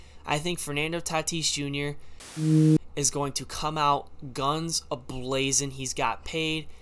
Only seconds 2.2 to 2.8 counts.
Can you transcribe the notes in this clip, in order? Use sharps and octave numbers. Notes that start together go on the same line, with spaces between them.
D#3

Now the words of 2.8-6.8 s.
is going to come out guns ablazing. He's got paid.